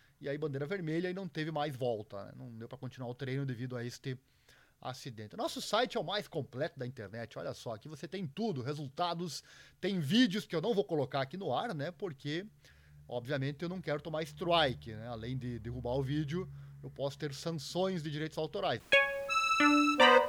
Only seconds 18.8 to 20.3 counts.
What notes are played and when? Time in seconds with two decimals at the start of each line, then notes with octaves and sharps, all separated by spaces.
18.92 C#5 G#5
19.30 E6
19.60 D4
20.00 B3 C5 D5 A#5 B5